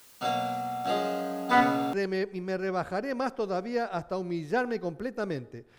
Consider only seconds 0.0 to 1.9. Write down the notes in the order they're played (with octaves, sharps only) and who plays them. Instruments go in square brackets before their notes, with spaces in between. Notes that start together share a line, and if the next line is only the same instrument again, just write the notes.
[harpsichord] B2 F#3 A#3
F#2 F3 G#3
[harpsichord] C#2 B2 F#3 A#3 [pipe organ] B3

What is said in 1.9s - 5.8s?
y me, rebajaré más todavía hasta humillarme completamente.